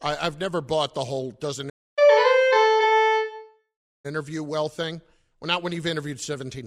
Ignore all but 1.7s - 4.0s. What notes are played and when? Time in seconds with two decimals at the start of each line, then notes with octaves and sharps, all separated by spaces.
1.98 D5
2.10 A4
2.18 B4
2.25 C5
2.52 A4
2.81 A4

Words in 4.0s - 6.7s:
interview well thing. Well, not when you've interviewed 17